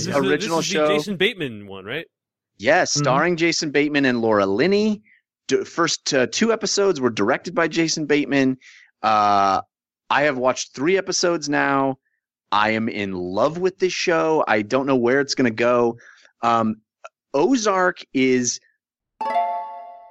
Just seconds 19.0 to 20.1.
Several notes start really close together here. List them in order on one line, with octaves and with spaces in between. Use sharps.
A5 C#5 E5 F5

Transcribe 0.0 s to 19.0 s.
is yet. the- original this is show. the Jason Bateman one, right? Yes, Mhm. starring Jason Bateman and Laura Linney. D- first uh, two episodes were directed by Jason Bateman. Uh, I have watched three episodes now. I am in love with this show. I don't know where it's going to go. Um, Ozark is